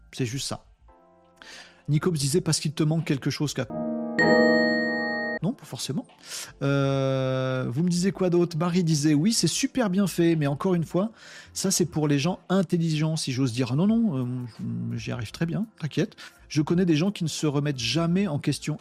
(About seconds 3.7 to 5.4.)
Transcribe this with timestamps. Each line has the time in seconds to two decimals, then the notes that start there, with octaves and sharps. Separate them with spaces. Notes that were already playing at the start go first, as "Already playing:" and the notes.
Already playing: E3 A#3 D#4
4.18 E3 A#3 D#4 A#6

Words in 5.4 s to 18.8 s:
Non, pas forcément. Euh, vous me disiez quoi d'autre? Marie disait oui, c'est super bien fait, mais encore une fois, ça c'est pour les gens intelligents, si j'ose dire. Non, non, euh, j'y arrive très bien, t'inquiète. Je connais des gens qui ne se remettent jamais en question.